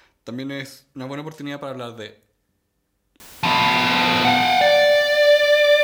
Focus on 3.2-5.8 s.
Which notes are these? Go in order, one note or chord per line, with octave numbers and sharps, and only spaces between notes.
F3 B3
F5 F#5
D5